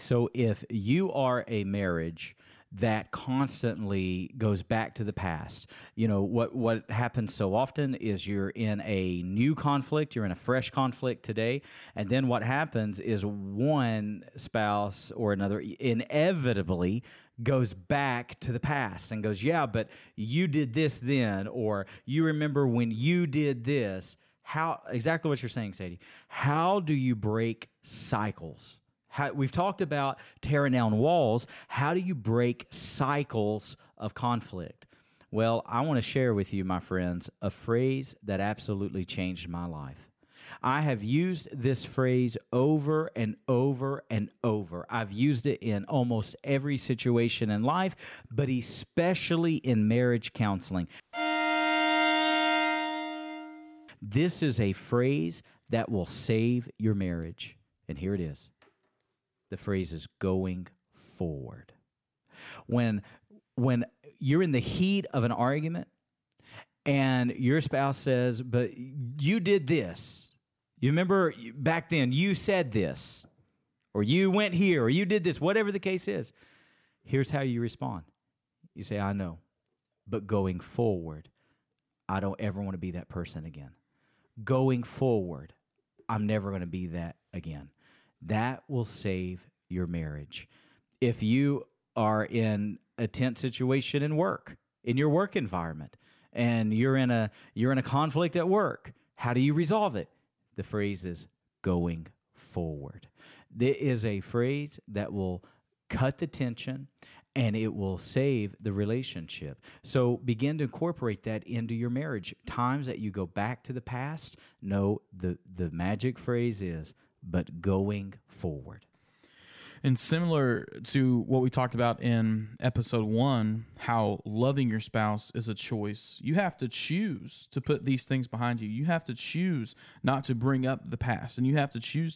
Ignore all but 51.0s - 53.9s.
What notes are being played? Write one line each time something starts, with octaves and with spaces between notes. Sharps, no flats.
D#4 F5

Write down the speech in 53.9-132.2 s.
This is a phrase that will save your marriage. And here it is the phrase is going forward when when you're in the heat of an argument and your spouse says, "But you did this." You remember back then you said this or you went here or you did this, whatever the case is. Here's how you respond. You say, "I know." But going forward, I don't ever want to be that person again. Going forward, I'm never going to be that again. That will save your marriage. If you are in a tense situation in work, in your work environment and you're in a you're in a conflict at work. How do you resolve it? The phrase is going forward. There is a phrase that will cut the tension and it will save the relationship. So begin to incorporate that into your marriage. Times that you go back to the past, no, the, the magic phrase is, but going forward. And similar to what we talked about in episode one, how loving your spouse is a choice. You have to choose to put these things behind you. You have to choose not to bring up the past, and you have to choose